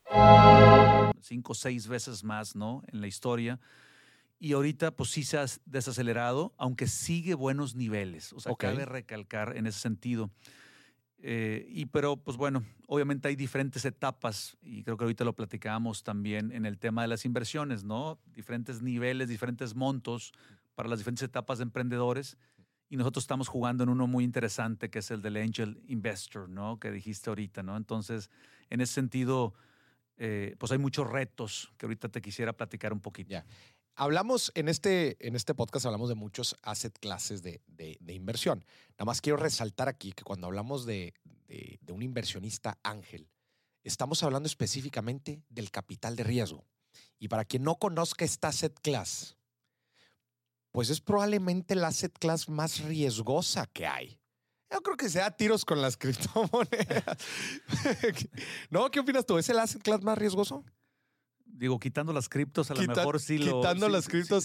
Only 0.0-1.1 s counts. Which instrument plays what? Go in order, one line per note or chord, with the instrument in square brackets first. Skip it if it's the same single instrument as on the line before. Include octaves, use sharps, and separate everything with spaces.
[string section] A1 G#3 G#4 C5 E5